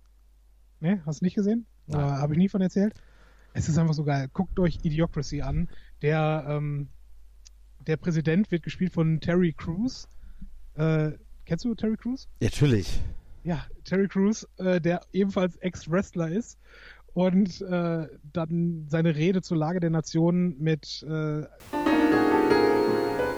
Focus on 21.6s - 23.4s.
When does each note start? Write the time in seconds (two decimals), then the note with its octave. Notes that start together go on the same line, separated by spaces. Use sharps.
21.73 F3 D4
21.86 C#4 D#4
21.92 A#3
21.99 D4
22.12 A#2 F#4 G#4
22.31 F3 G4 A4
22.50 A#2 G#4 A#4
22.69 F3
22.88 A#2
23.08 F3
23.19 B4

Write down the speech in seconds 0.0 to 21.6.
Ne? Hast du nicht gesehen? Oder habe ich nie von erzählt? Es ist einfach so geil. Guckt euch Idiocracy an. Der, ähm, der Präsident wird gespielt von Terry Crews. Äh, kennst du Terry Crews? Natürlich. Ja, Terry Crews, äh, der ebenfalls Ex-Wrestler ist und äh, dann seine Rede zur Lage der Nation mit äh,